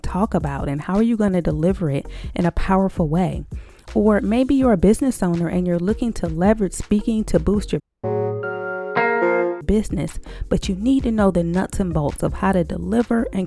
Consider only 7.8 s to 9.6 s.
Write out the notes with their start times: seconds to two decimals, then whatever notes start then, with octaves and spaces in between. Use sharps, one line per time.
8.04 A2 F#3 G#4
8.43 F#3 F6
8.97 A#3
9.21 F3 F4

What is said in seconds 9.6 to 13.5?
business, but you need to know the nuts and bolts of how to deliver and